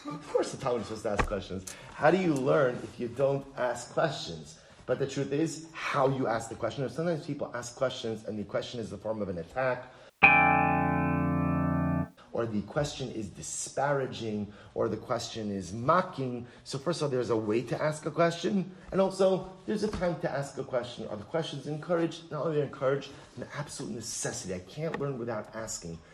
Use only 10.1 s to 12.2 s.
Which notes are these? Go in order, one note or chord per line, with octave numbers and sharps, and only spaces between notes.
F2 D3 A3 G5 G#5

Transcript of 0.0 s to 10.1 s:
Of course, the Talmud is supposed to ask questions. How do you learn if you don't ask questions? But the truth is how you ask the question. Sometimes people ask questions and the question is the form of an attack,